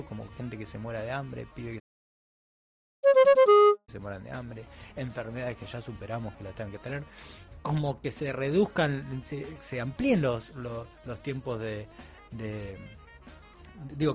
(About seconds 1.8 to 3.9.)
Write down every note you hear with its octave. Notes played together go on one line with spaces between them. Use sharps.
C#5
C5
C#5
C5
G#4